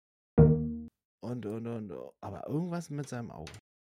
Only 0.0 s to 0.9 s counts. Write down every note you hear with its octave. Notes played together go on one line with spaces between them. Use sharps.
D#2 D#3 A#3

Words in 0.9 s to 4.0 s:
Und, und, und, aber irgendwas mit seinem Auge